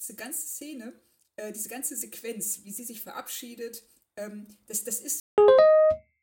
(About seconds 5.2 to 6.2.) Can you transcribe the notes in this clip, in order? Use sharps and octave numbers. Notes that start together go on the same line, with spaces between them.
G#4
C5
D#5